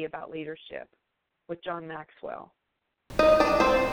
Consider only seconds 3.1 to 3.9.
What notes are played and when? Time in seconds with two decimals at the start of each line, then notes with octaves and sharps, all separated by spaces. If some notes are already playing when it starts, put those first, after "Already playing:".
3.19 D#4 D#5
3.40 D4 D5
3.60 C4 C5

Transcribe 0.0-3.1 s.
about leadership with John Maxwell.